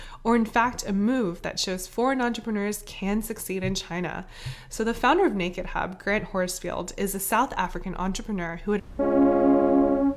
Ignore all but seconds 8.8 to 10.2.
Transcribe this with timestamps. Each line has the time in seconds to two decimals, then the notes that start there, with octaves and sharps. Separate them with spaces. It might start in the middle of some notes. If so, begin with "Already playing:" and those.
8.99 G#3 C#4 F4